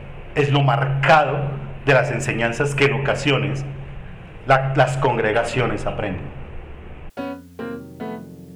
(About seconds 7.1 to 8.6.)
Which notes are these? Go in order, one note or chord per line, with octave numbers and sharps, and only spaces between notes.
F2 B3 C#4
C3 D#3 F#3 A#3 C4
F2 A3 B3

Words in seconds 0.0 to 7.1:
es lo marcado de las enseñanzas que en ocasiones las congregaciones aprenden